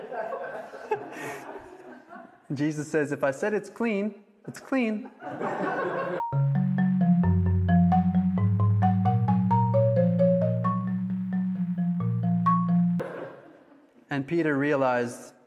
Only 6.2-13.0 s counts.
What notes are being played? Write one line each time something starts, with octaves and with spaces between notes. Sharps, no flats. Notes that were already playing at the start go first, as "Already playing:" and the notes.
Already playing: A#5
C#3
F#3
F#3
F3
F#2
F#2
F3
F#3 F#5
F#3
G#2
G#2
F#3 F#5
A#2 F#5
F#3 G#5
A#2 A#5
A#2 C#5
F3 C5
F3 C#5
A#2 D#5
F#3 C#6
F#3
F#3
F#3
F3
F3
A#2
F3
F3 C#6
F3